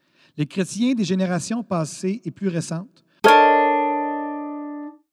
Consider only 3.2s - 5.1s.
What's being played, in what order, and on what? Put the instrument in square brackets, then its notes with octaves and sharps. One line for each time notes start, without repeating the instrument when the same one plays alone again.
[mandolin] D4 D#5 [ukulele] A4 A#4 C#5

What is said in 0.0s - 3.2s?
Les chrétiens des générations passées et plus récentes